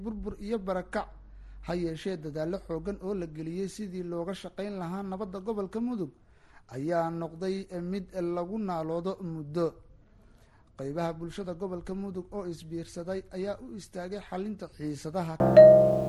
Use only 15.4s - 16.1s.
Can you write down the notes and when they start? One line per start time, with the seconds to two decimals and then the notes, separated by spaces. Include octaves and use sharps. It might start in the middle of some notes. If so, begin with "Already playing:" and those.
Already playing: C2 C3 F3
15.57 D#5